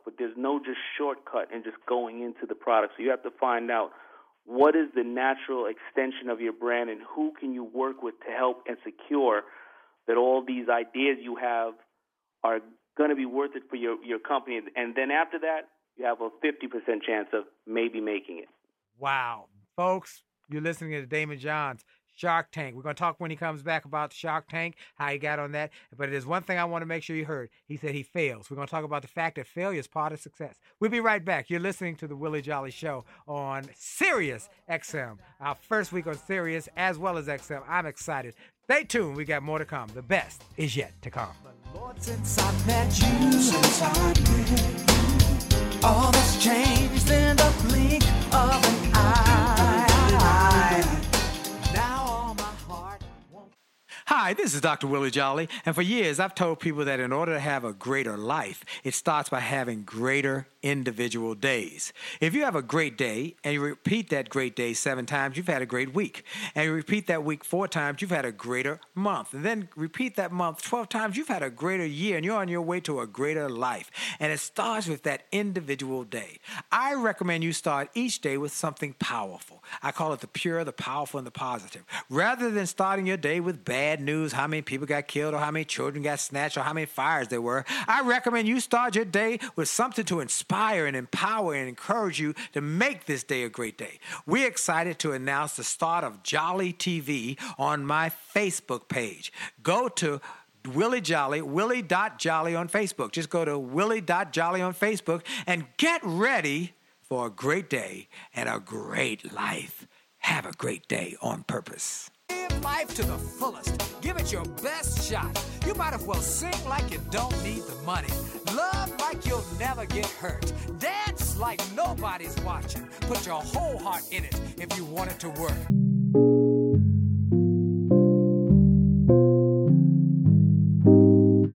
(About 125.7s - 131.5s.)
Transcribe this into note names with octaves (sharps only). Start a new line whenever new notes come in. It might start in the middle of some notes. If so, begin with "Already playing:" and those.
Already playing: C3 D#3 G3
B2 B3 D4 G#4
G2 D3 G#3
G#2 F3 B3 F4
C3 G3 D4 F4 C5
D#2 D3 G3
B2 B3 F4 C5
D3 F3 C4
G#2 D#3 G3
G#2 G3 C4 D#4 G4